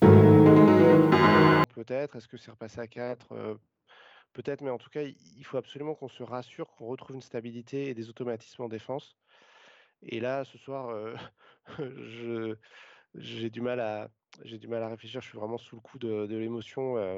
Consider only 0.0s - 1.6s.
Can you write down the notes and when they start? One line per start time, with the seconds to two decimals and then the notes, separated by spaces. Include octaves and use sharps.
0.02 G#2 D#3 F#3 A3 E4
0.46 G#3
0.56 G#3
0.68 F#3
0.80 E3
0.90 D#3
1.12 F#2
1.23 G#2
1.35 D#3